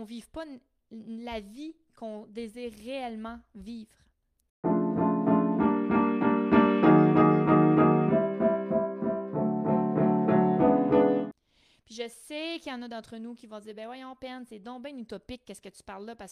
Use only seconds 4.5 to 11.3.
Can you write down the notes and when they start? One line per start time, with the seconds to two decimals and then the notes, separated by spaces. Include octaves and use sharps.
4.64 C#3 F3 A3 D4 F4
4.96 C#3 F3 A3 D4 F4
5.26 C#3 F3 A3 D4 F4
5.59 G3 A#3 D4
5.90 G3 A#3 D4
6.21 G3 A#3 D4
6.52 G3 A#3 D4
6.83 D#3 F#3 A#3 D#4 G#4
7.14 D#3 F#3 A#3 D#4 G#4
7.46 D#3 F#3 A#3 D#4 G#4
7.77 D#3 F#3 A#3 D#4 G#4
8.08 G3 C4 E4
8.40 G3 C4 E4
8.71 G3 C4 E4
9.02 G3 C4 E4
9.33 D3 F#3 A3 C4
9.64 D3 F#3 A3 C4
9.95 D3 F#3 A3 C4
10.28 D3 F#3 A3 C4
10.59 C#3 E3 G#3 B3 D4
10.89 C#3 E3 G#3 B3 D4